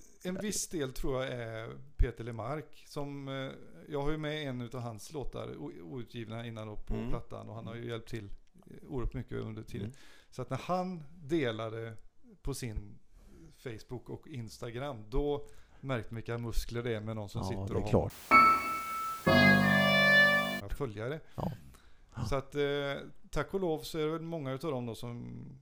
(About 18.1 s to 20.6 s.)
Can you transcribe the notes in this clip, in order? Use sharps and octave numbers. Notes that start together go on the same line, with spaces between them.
E6 C#7
G1 G#4
D5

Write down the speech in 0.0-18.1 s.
en viss del tror jag är Peter Lemark. Som, eh, jag har ju med en av hans låtar outgivna innan då på Mm. plattan. Och han har ju hjälpt till eh, oerhört mycket under tiden. Mm. Så att när han delade på sin Facebook och Instagram, då märkte man vilka muskler det är med någon som Ja, sitter och har klart.